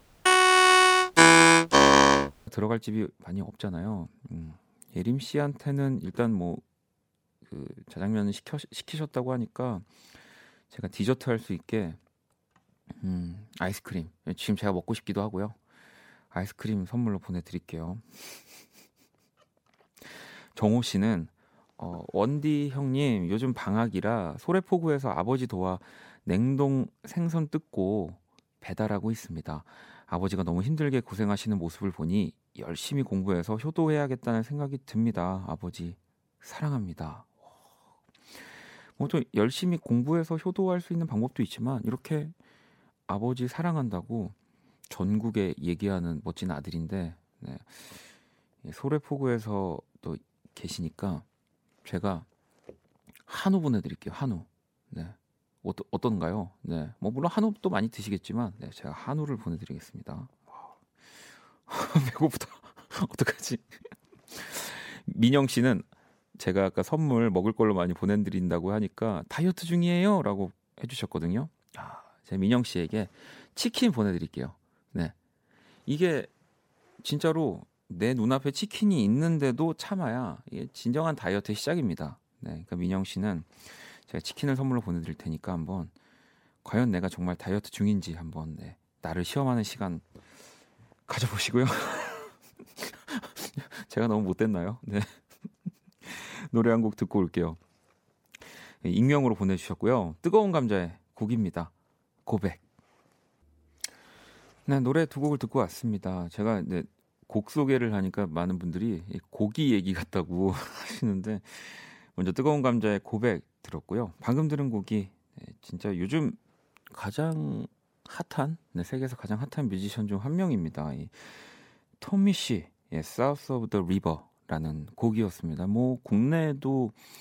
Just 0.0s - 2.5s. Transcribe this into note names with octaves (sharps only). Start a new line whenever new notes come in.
F#4
E3
C#2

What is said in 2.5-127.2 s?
들어갈 집이 많이 없잖아요. 음, 예림 씨한테는 일단 뭐그 자장면을 시켜 시키셨다고 하니까 제가 디저트 할수 있게 음, 아이스크림 지금 제가 먹고 싶기도 하고요. 아이스크림 선물로 보내드릴게요. 정호 씨는 어, 원디 형님 요즘 방학이라 소래포구에서 아버지 도와 냉동 생선 뜯고 배달하고 있습니다. 아버지가 너무 힘들게 고생하시는 모습을 보니 열심히 공부해서 효도해야겠다는 생각이 듭니다. 아버지 사랑합니다. 뭐또 열심히 공부해서 효도할 수 있는 방법도 있지만 이렇게 아버지 사랑한다고 전국에 얘기하는 멋진 아들인데 네. 소래포구에서 또 계시니까 제가 한우 보내드릴게요. 한우. 네. 어떠, 어떤가요? 네. 뭐 물론 한우도 많이 드시겠지만 네, 제가 한우를 보내드리겠습니다. 배고프다. 어떡하지? 민영 씨는 제가 아까 선물 먹을 걸로 많이 보내드린다고 하니까 다이어트 중이에요 라고 해주셨거든요. 아, 제가 민영 씨에게 치킨 보내드릴게요. 네, 이게 진짜로 내 눈앞에 치킨이 있는데도 참아야 이게 진정한 다이어트의 시작입니다. 네, 그러니까 민영 씨는 제가 치킨을 선물로 보내드릴 테니까 한번 과연 내가 정말 다이어트 중인지 한번 네, 나를 시험하는 시간 가져보시고요. 제가 너무 못됐나요? 네. 노래 한곡 듣고 올게요. 네, 익명으로 보내주셨고요. 뜨거운 감자의 곡입니다. 고백. 네, 노래 두 곡을 듣고 왔습니다. 제가 네, 곡 소개를 하니까 많은 분들이 고기 얘기 같다고 하시는데 먼저 뜨거운 감자의 고백 들었고요. 방금 들은 곡이 네, 진짜 요즘 가장 핫한 네, 세계에서 가장 핫한 뮤지션 중한 명입니다. 이 토미 씨의 South of the River라는 곡이었습니다. 뭐 국내에도